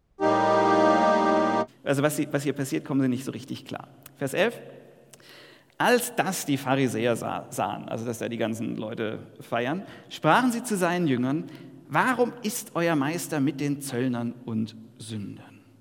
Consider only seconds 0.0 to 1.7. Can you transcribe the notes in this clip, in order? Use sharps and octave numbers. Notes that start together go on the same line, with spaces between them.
A2 G3 A#3 D#4 G4